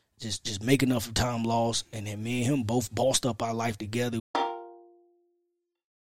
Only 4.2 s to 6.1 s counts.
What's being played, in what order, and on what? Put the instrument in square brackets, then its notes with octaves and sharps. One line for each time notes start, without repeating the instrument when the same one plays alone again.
[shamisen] F4 G4 A#4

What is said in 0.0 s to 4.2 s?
just just up for time lost. And then me and him both bossed up our life together.